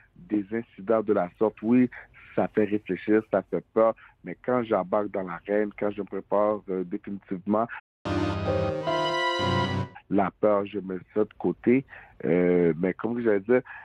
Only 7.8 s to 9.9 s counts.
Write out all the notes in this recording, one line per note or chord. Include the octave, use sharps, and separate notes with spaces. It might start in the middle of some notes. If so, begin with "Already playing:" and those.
E2 G2 D4 D#4 F4 D#5
D#3 G4 C5 C#5
F4 C5 E5 B5
G2 C3 F#3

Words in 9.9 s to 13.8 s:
la peur, je mets ça de côté. Euh, mais comme je dire,